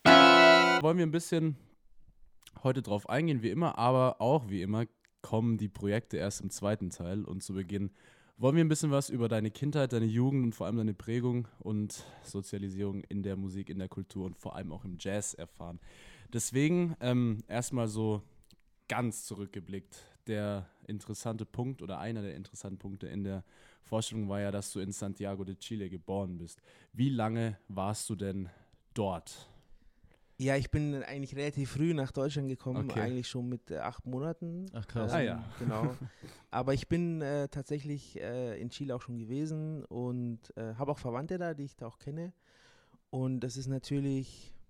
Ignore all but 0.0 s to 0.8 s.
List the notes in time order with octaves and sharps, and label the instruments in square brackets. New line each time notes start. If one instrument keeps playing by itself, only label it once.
[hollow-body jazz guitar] F3 C#4 F4 [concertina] B4 F#5 F6 [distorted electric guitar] E5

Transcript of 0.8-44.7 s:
wollen wir ein bisschen heute drauf eingehen, wie immer, aber auch wie immer kommen die Projekte erst im zweiten Teil. Und zu Beginn wollen wir ein bisschen was über deine Kindheit, deine Jugend und vor allem deine Prägung und Sozialisierung in der Musik, in der Kultur und vor allem auch im Jazz erfahren. Deswegen ähm, erstmal so ganz zurückgeblickt. Der interessante Punkt oder einer der interessanten Punkte in der Vorstellung war ja, dass du in Santiago de Chile geboren bist. Wie lange warst du denn dort? Ja, ich bin eigentlich relativ früh nach Deutschland gekommen, Okay. eigentlich schon mit äh, acht Monaten. Ach krass. Ah, ja. Genau. Aber ich bin äh, tatsächlich äh, in Chile auch schon gewesen und äh, habe auch Verwandte da, die ich da auch kenne. Und das ist natürlich,